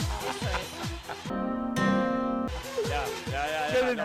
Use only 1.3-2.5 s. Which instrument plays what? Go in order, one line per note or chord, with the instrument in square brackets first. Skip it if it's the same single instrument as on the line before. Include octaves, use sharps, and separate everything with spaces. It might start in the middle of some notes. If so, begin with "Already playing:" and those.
Already playing: [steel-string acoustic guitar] G3 A#3 F4 [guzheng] C4 D#4
[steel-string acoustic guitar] G3 A#3 F4 [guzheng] C4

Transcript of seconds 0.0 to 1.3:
Eso es.